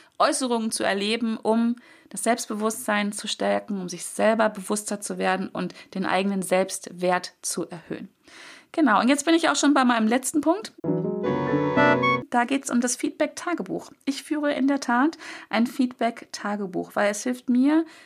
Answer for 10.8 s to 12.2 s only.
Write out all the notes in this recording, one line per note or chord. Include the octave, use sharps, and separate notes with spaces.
E3 F#3 D4
F#3 G#3
C#2 F#2 D3 F#3 B3 B4
D3 A4 A6
C3 A#3 D4 E5
C#6